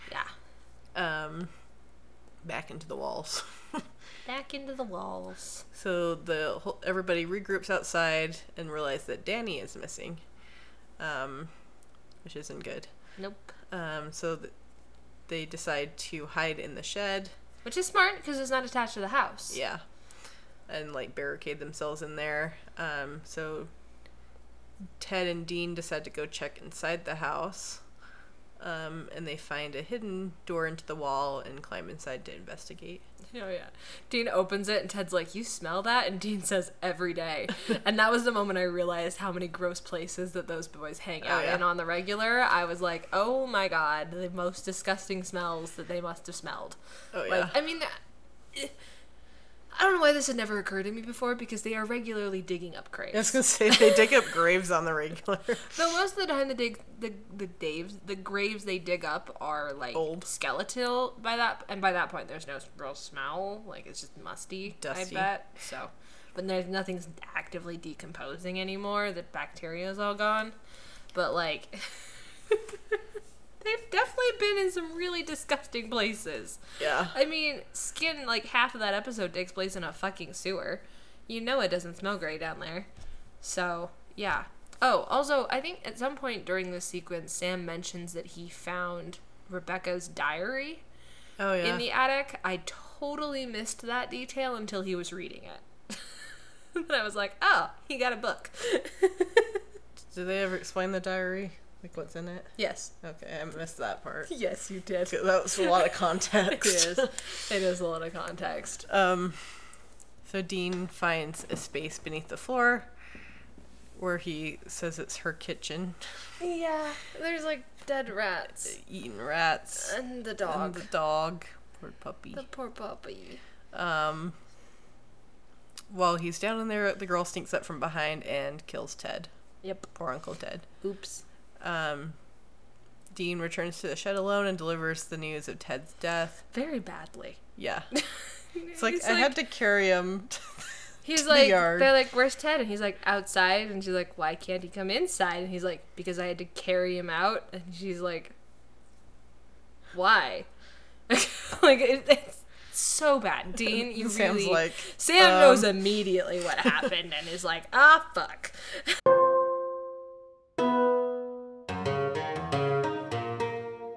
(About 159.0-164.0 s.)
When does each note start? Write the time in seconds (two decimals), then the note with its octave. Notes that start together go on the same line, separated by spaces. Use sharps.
159.06 C5
160.58 B3 E5
161.69 F#2
161.86 C#3
162.15 D#3
162.36 E2
162.52 C#3
162.84 D#4
163.12 A#2
163.40 A#3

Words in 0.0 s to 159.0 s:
Yeah. Um, back into the walls. Back into the walls. So the whole, everybody regroups outside and realize that Danny is missing, um, which isn't good. Nope. Um, so th- they decide to hide in the shed. Which is smart because it's not attached to the house. Yeah, and like barricade themselves in there. Um, so Ted and Dean decide to go check inside the house. Um, and they find a hidden door into the wall and climb inside to investigate. Oh yeah. Dean opens it and Ted's like, "You smell that?" And Dean says, "Every day." and that was the moment I realized how many gross places that those boys hang Oh, out yeah. in on the regular. I was like, "Oh my god, the most disgusting smells that they must have smelled." Oh yeah. Like, I mean, eh, I don't know why this had never occurred to me before because they are regularly digging up graves. I was gonna say they dig up graves on the regular. So most of the time, the dig the the daves the graves they dig up are like Old. skeletal by that and by that point there's no real smell like it's just musty. Dusty. I bet so, but there's nothing's actively decomposing anymore. The bacteria's all gone, but like they've definitely been in some really disgusting places. Yeah. I mean, skin like half of that episode takes place in a fucking sewer. You know it doesn't smell great down there. So, yeah. Oh, also, I think at some point during this sequence, Sam mentions that he found Rebecca's diary Oh yeah. in the attic. I totally missed that detail until he was reading it. and I was like, oh, he got a book. Did they ever explain the diary? Like what's in it? yes. Okay, I missed that part. Yes, you did. That was a lot of context. is. It is a lot of context. Um, so Dean finds a space beneath the floor where he says it's her kitchen, Yeah, there's like dead rats. eating rats And the dog. and the dog, poor puppy. The poor puppy. Um, while he's down in there, the girl sneaks up from behind and kills Ted. Yep. Poor Uncle Ted. Oops. Um, Dean returns to the shed alone and delivers the news of Ted's death. Very badly. Yeah. It's like He's I had to carry him. He's to the like, yard. they're like, "Where's Ted?" And he's like, "Outside." And she's like, "Why can't he come inside?" And he's like, "Because I had to carry him out." And she's like, "Why?" like it, it's so bad, Dean. You Sam's really like, Sam um, knows immediately what happened and is like, "Ah, fuck."